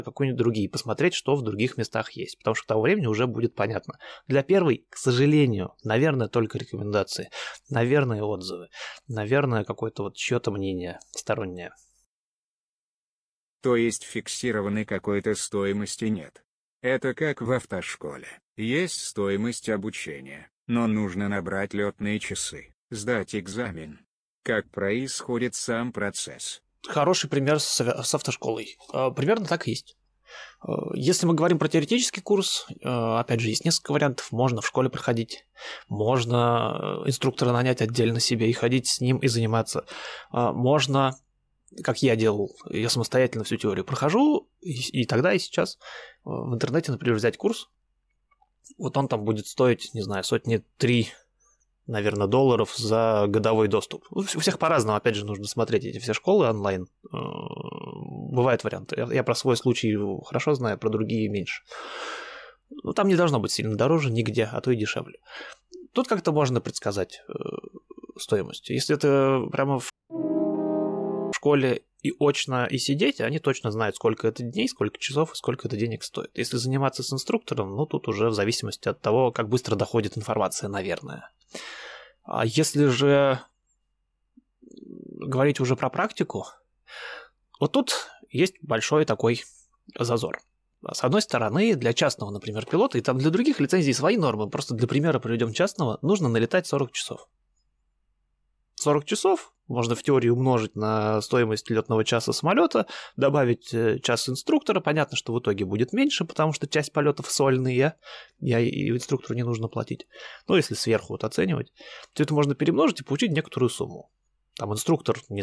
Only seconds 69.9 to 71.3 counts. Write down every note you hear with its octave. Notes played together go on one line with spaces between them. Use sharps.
C3 F3 G#3 C4 D#4 E4
D#4
E4